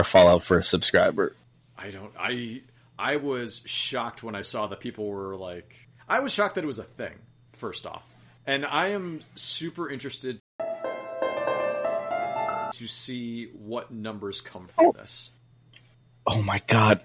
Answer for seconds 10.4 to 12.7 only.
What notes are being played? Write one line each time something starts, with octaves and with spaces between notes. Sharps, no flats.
E5
C5
C5
D5
C5
D5
E5
F5
G#5
A5
E6